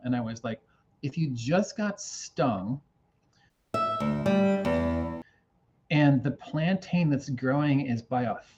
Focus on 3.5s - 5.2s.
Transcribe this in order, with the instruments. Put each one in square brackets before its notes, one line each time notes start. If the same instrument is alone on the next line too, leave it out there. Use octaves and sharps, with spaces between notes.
[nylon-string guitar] E5
D2
G3
E2